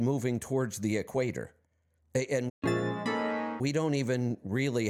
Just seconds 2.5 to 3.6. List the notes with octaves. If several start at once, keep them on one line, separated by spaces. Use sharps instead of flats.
A#2 F3 G#3 C#4 G#4 E5 A6
G#2 A#3 C#4 D#4 A4 B5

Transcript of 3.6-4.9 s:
we don't even really